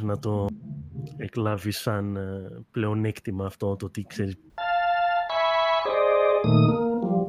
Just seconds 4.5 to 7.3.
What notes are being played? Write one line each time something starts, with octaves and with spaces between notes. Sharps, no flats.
F5 A5
E5 G#5 B5 C#6
G#4 C5 D5 D#5
A#2 D#3 A3 D#6
A#3
F3 G3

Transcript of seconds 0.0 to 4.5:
να το εκλάβεις σαν ε, πλεονέκτημα αυτό το ότι ξέρεις